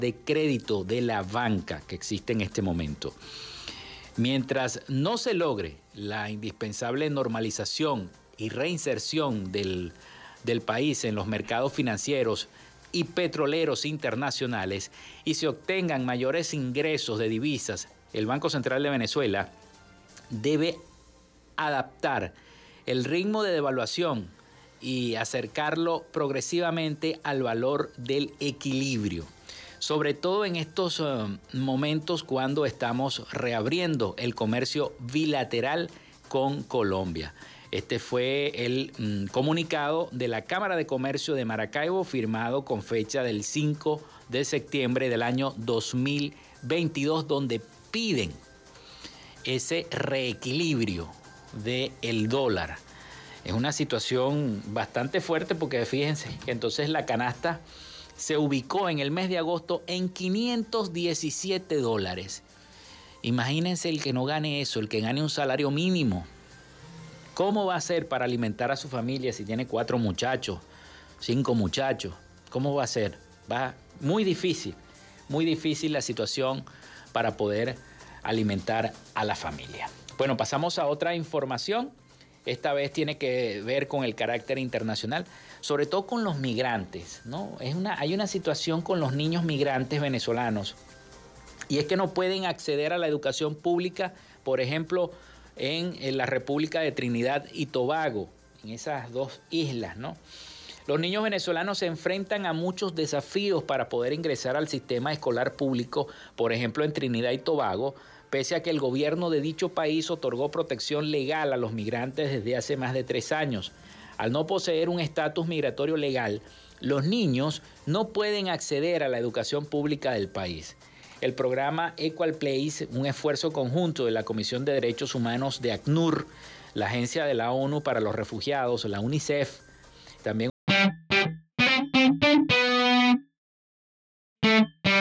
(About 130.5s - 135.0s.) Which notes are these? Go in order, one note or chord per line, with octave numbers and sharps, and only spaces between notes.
G3
G3
B3
C4
C4
D4
B3
A3
G3